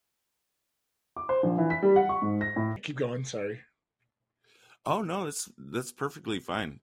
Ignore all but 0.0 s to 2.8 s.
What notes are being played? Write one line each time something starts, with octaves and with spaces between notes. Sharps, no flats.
D6
C5
A#1
E3
B6
G3
F#5
C#6
G#2
A#6
A2